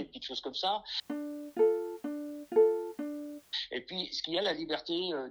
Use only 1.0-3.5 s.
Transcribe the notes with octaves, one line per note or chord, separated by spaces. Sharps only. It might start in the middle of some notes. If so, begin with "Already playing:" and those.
D4
F4 A4
D4
F4 A4
D4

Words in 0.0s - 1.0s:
les petites choses comme ça.